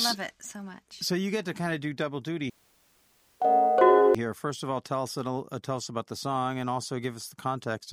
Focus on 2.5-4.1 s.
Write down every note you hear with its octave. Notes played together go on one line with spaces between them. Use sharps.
A3 C#4 A#4 D#5 F#5
C#4 F#4 G#4 C5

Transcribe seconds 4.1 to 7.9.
here. First of all, tell us little, uh, tell us about the song, and also give us the context